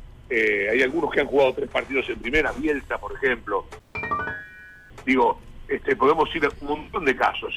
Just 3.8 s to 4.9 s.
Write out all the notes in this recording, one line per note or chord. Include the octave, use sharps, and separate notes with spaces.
D7
A#6
D6
F#6
G#6